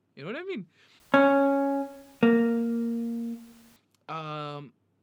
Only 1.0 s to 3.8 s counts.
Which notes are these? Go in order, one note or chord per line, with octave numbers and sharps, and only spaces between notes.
C#4
A#3